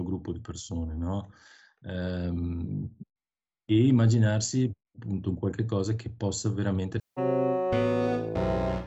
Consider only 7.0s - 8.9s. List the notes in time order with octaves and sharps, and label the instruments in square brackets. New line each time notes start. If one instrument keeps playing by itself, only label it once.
[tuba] C3 [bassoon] F#3
[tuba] A1 [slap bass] A2 [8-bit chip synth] B3
[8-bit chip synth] B1 F#2 [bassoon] C3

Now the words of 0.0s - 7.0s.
gruppo di persone, no? Ehm, e immaginarsi appunto un qualche cosa che possa veramente